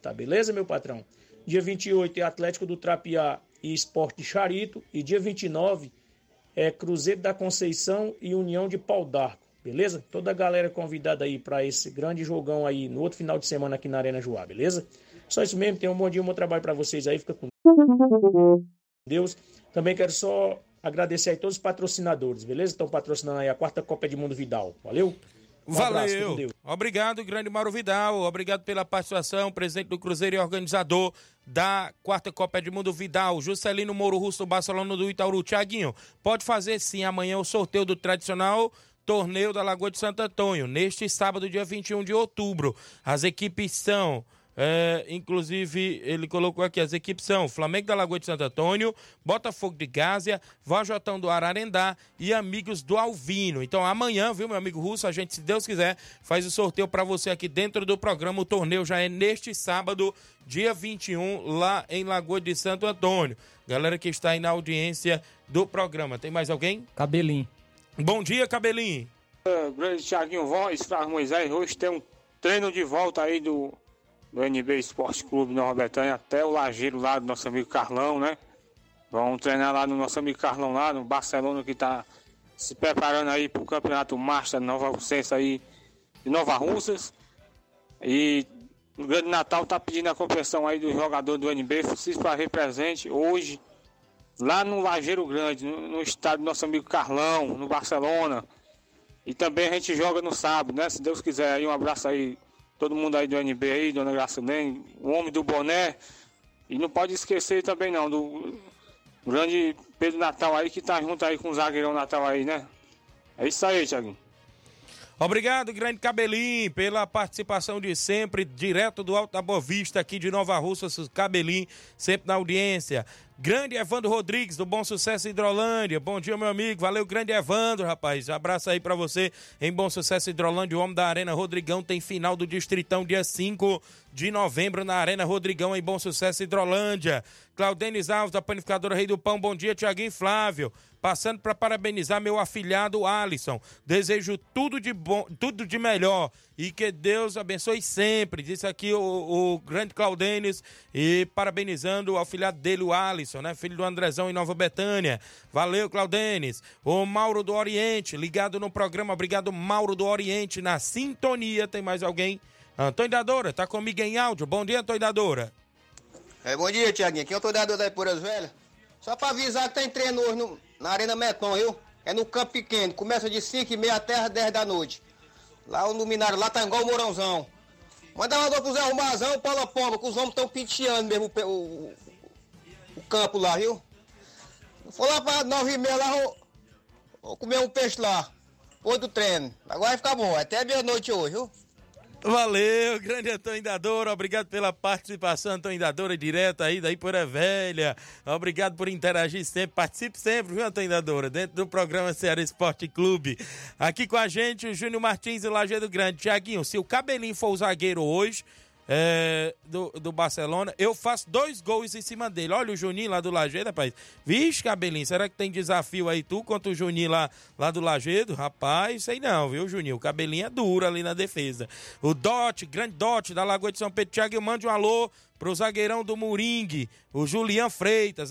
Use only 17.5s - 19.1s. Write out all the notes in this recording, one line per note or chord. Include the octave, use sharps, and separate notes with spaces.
E4
D4
B3
C4
A3
G3
F3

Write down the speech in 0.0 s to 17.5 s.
tá? Beleza, meu patrão? Dia 28 é Atlético do Trapiá e Esporte Charito. E dia 29 é Cruzeiro da Conceição e União de Pau d'Arco. Beleza? Toda a galera convidada aí para esse grande jogão aí no outro final de semana aqui na Arena Joá, beleza? Só isso mesmo, tenham um bom dia, um bom trabalho para vocês aí, fica com